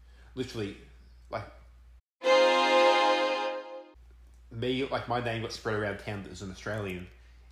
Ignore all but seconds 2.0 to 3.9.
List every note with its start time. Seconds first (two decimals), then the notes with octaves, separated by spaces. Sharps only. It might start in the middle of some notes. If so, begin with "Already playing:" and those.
2.24 C4 D#4 F4 G#4 C5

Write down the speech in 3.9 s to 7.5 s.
me, like my name got spread around town as an Australian